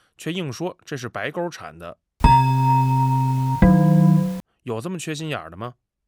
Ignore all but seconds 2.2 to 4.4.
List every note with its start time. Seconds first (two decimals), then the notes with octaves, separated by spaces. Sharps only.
2.24 C3 A#5
3.62 D#3 F#3